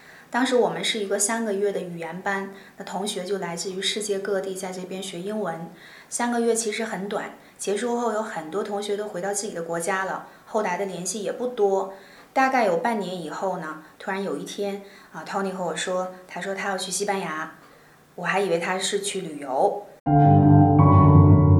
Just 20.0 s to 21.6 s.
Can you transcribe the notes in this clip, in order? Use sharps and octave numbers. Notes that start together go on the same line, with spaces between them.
D3 F5 G5
G2
D3 F5 G5
D3
F#2 B5 C#6
D3
F#2
F#2